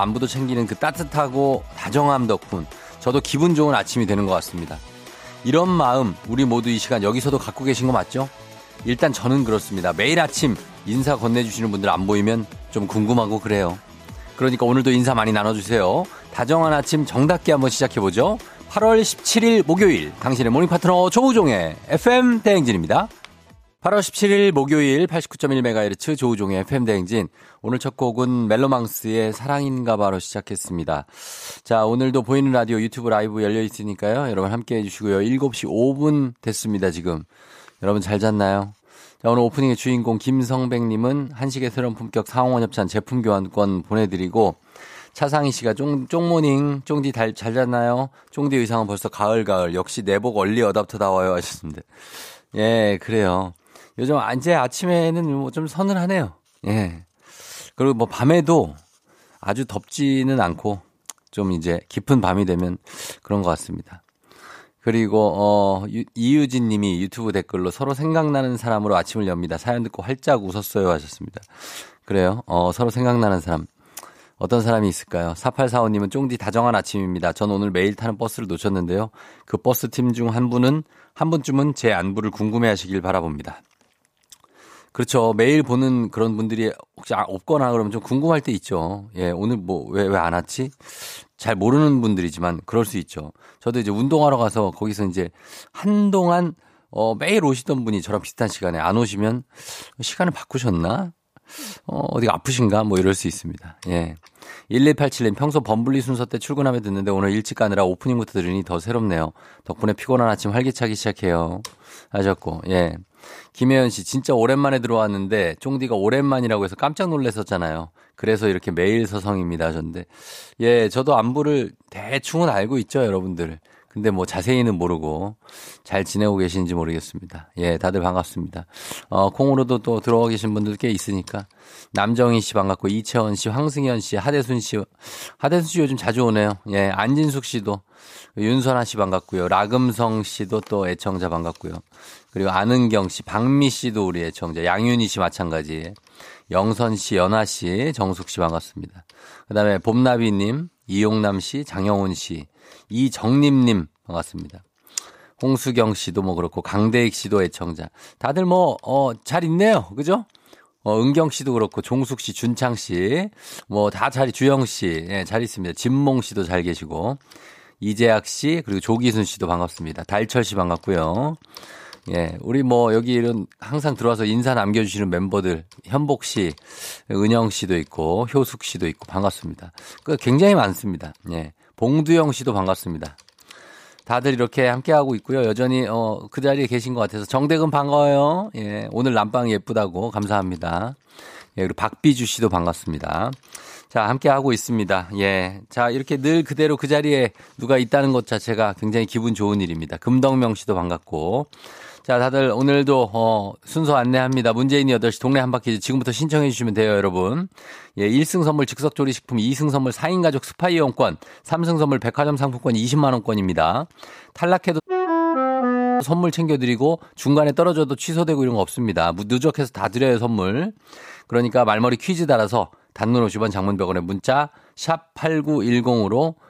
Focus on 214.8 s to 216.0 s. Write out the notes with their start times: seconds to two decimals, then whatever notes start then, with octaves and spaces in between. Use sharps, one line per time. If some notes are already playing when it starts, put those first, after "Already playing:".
214.88 F#4
215.06 E4
215.33 C4
215.60 B3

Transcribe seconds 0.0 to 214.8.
안부도 챙기는 그 따뜻하고 다정함 덕분 저도 기분 좋은 아침이 되는 것 같습니다. 이런 마음 우리 모두 이 시간 여기서도 갖고 계신 거 맞죠? 일단 저는 그렇습니다. 매일 아침 인사 건네주시는 분들 안 보이면 좀 궁금하고 그래요. 그러니까 오늘도 인사 많이 나눠주세요. 다정한 아침 정답게 한번 시작해보죠. 8월 17일 목요일 당신의 morning 파트너 조우종의 FM 대행진입니다. 8월 17일 목요일 89.1MHz 조우종의 FM대행진. 오늘 첫 곡은 멜로망스의 사랑인가봐로 시작했습니다. 자, 오늘도 보이는 라디오 유튜브 라이브 열려 있으니까요. 여러분 함께 해주시고요. 7시 5분 됐습니다, 지금. 여러분 잘 잤나요? 자, 오늘 오프닝의 주인공 김성백님은 한식의 새로운 품격 상원 협찬 제품 교환권 보내드리고 차상희 씨가 쫑, 쫑morning, 쫑디 잘, 잘 잤나요? 쫑디 의상은 벌써 가을, 가을. 역시 내복 early adopter 다워요 하셨습니다. 예, 그래요. 요즘 이제 아침에는 뭐좀 서늘하네요. 예. 그리고 뭐 밤에도 아주 덥지는 않고 좀 이제 깊은 밤이 되면 그런 것 같습니다. 그리고 어 이유진 님이 유튜브 댓글로 서로 생각나는 사람으로 아침을 엽니다. 사연 듣고 활짝 웃었어요 하셨습니다. 그래요. 어 서로 생각나는 사람. 어떤 사람이 있을까요? 4845님은 쫑디 다정한 아침입니다. 전 오늘 매일 타는 버스를 놓쳤는데요. 그 버스 팀중한 분은 한 분쯤은 제 안부를 궁금해 하시길 바라봅니다. 그렇죠. 매일 보는 그런 분들이 혹시 아, 없거나 그러면 좀 궁금할 때 있죠. 예, 오늘 뭐, 왜, 왜안 왔지? 잘 모르는 분들이지만 그럴 수 있죠. 저도 이제 운동하러 가서 거기서 이제 한동안 어, 매일 오시던 분이 저랑 비슷한 시간에 안 오시면 시간을 바꾸셨나? 어, 어디가 아프신가? 뭐 이럴 수 있습니다. 예. 1187님 평소 범블리 순서 때 출근하며 듣는데 오늘 일찍 가느라 오프닝부터 들으니 더 새롭네요. 덕분에 피곤한 아침 활기차기 시작해요. 하셨고, 예. 김혜연 씨, 진짜 오랜만에 들어왔는데, 쫑디가 오랜만이라고 해서 깜짝 놀랐었잖아요. 그래서 이렇게 매일 서성입니다 하셨는데, 예, 저도 안부를 대충은 알고 있죠, 여러분들. 근데 뭐 자세히는 모르고 잘 지내고 계신지 모르겠습니다. 예, 다들 반갑습니다. 어, 콩으로도 또 들어와 계신 분들 꽤 있으니까. 남정희 씨 반갑고, 이채원 씨, 황승현 씨, 하대순 씨. 하대순 씨 요즘 자주 오네요. 예, 안진숙 씨도. 윤선아 씨 반갑고요. 라금성 씨도 또 애청자 반갑고요. 그리고 안은경 씨, 박미 씨도 우리 애청자. 양윤희 씨 마찬가지. 영선 씨, 연아 씨, 정숙 씨 반갑습니다. 그 다음에 봄나비님, 이용남 씨, 장영훈 씨, 이정림님 반갑습니다. 홍수경 씨도 뭐 그렇고 강대익 씨도 애청자. 다들 뭐, 어, 잘 있네요. 그죠? 어, 은경 씨도 그렇고, 종숙 씨, 준창 씨, 뭐, 다 잘, 주영 씨, 예, 잘 있습니다. 진몽 씨도 잘 계시고, 이재학 씨, 그리고 조기순 씨도 반갑습니다. 달철 씨 반갑고요. 예, 우리 뭐 여기 이런 항상 들어와서 인사 남겨주시는 멤버들 현복 씨, 은영 씨도 있고 효숙 씨도 있고 반갑습니다. 그 굉장히 많습니다. 예, 봉두영 씨도 반갑습니다. 다들 이렇게 함께하고 있고요. 여전히 어, 그 자리에 계신 것 같아서 정대근 반가워요. 예, 오늘 남방 예쁘다고 감사합니다. 예, 그리고 박비주 씨도 반갑습니다. 자, 함께하고 있습니다. 예. 자, 이렇게 늘 그대로 그 자리에 누가 있다는 것 자체가 굉장히 기분 좋은 일입니다. 금덕명 씨도 반갑고. 자, 다들 오늘도 어, 순서 안내합니다. 문재인이 8시 동네 한바퀴 지금부터 신청해 주시면 돼요, 여러분. 예, 1승 선물 즉석 조리식품, 2승 선물 4인 가족 스파 이용권, 3승 선물 백화점 상품권 20만 원권입니다. 탈락해도